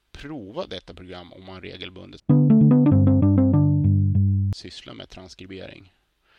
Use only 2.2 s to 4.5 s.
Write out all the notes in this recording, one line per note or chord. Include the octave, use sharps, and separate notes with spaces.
D3 B3
A3
D3
B3
D4
G2 C4
C4
G2 D4
C4
D3 D4
G2
G2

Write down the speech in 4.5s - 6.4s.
sysslar med transkribering.